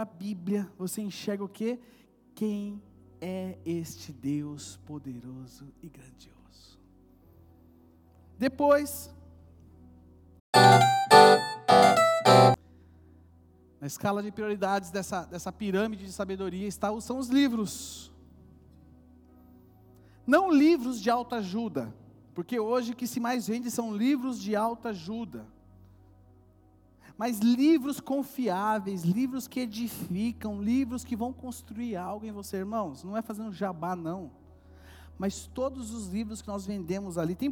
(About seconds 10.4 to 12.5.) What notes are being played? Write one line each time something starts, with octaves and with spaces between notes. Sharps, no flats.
B2 G3 D4 A5
G5
F5
G5
D3 G3 B3 D4 A5
G2 E3 B3
F5
E5
B2 G3 C4 E4 G5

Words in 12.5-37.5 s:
na escala de prioridades dessa, dessa pirâmide de sabedoria está, são os livros. Não livros de autoajuda, porque hoje o que se mais vende são livros de autoajuda. Mas livros confiáveis, livros que edificam, livros que vão construir algo em você, irmãos. Não é fazendo jabá, não. Mas todos os livros que nós vendemos ali, tem